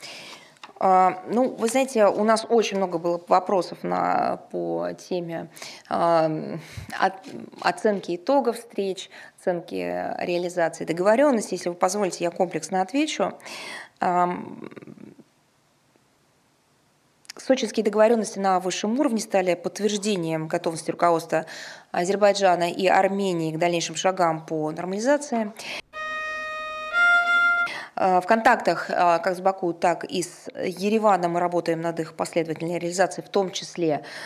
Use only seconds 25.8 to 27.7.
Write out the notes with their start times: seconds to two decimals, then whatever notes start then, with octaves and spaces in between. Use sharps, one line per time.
25.94 D#5
26.92 F5
27.25 F5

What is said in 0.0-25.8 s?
А, ну, вы знаете, у нас очень много было вопросов на, по теме э, оценки итогов встреч, оценки реализации договоренности. Если вы позволите, я комплексно отвечу. Сочинские договоренности на высшем уровне стали подтверждением готовности руководства Азербайджана и Армении к дальнейшим шагам по нормализации.